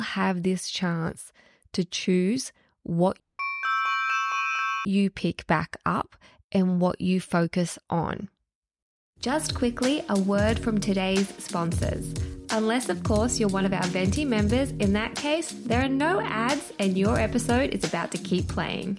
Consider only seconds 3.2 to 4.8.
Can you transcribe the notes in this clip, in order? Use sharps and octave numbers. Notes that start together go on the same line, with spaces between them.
C#6 D7
E6 G6
C#6 F#7
E6 G6 E7
C#6 D#7
E6 G6